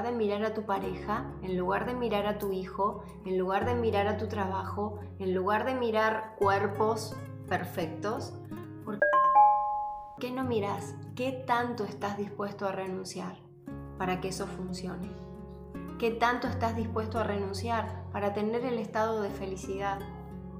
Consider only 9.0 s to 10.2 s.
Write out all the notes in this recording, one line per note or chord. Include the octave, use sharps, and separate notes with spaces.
D5
C6
C6
G#5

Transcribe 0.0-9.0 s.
de mirar a tu pareja, en lugar de mirar a tu hijo, en lugar de mirar a tu trabajo, en lugar de mirar cuerpos perfectos, ¿por